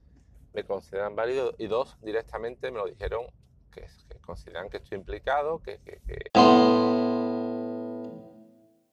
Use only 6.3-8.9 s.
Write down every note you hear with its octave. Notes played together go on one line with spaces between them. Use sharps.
A2 B3 C6